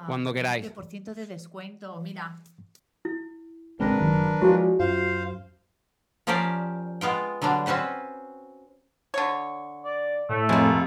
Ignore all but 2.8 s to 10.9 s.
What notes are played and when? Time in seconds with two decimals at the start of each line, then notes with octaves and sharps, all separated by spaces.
3.05 E4
3.80 A1 C#3 G#3 C4 D4 A#4 B4 A#6
4.00 F#1 D#3 F#3
4.41 F3 G#3 E4 F#4 C#5 D5
4.80 F#2 F4 C5 F5
6.27 F3 C#4 G4 A#4 C5 D5
7.01 G#3 B3 F4 G5
7.42 D3 F#3 G3 D4
7.66 C4 C#4 F#4 B4 C5
9.14 D3 C#5
9.85 D5
10.29 A2 A3
10.49 F1 G#3 A#3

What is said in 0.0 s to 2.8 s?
Cuando queráis. 20% de descuento. Mira,